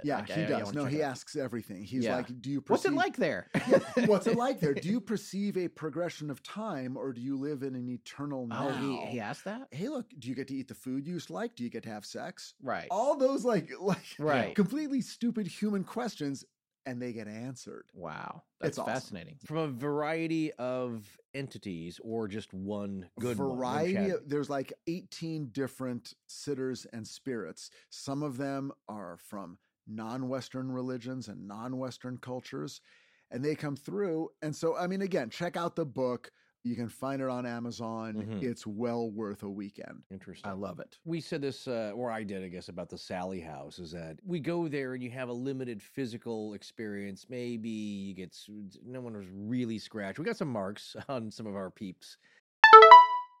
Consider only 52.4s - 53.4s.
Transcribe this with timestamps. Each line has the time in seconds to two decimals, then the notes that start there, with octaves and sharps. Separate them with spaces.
52.64 A5
52.73 A4
52.82 E5
52.91 B5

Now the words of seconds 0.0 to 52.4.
Yeah, Like, he I- I does. wanna No, he asks everything. He's Yeah. like, do you perceive... What's it like there? Yeah, What's it like there? Do you perceive a progression of time or do you live in an eternal now? Oh, he, he asked that? Hey, look, do you get to eat the food you used to like? Do you get to have sex? Right. All those like like Right. completely stupid human questions and they get answered. Wow. That's It's awesome. fascinating. From a variety of entities or just one good one, one variety of, there's like 18 different sitters and spirits some of them are from non-western religions and non-western cultures and they come through and so i mean again check out the book you can find it on amazon Mhm. it's well worth a weekend Interesting. I love it. we said this, uh, or I did, I guess, about the Sallie House. Is that we go there and you have a limited physical experience. Maybe you get no one was really scratched. We got some marks on some of our peeps